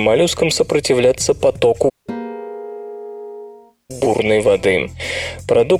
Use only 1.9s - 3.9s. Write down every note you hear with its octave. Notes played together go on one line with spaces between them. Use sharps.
A#3 G4 G#4 B4